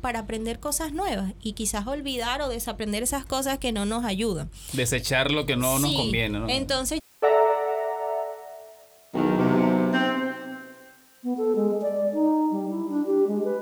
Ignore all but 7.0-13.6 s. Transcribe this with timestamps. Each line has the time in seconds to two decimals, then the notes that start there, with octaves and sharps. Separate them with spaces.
7.22 A4 D5 E5 F#5 A#5
9.14 B1 E2 D#3
9.37 C3
9.92 C4
11.24 B3
11.37 A4
11.56 G#3
11.82 D5
12.13 D#4
12.51 G3
12.70 E4
12.89 D4
13.06 G4
13.27 G#3
13.44 B4